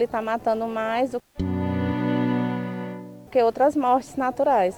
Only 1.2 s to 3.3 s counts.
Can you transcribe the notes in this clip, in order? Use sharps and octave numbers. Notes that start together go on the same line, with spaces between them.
F#2 B2 F#3 B3 D4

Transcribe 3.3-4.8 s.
que outras mortes naturais,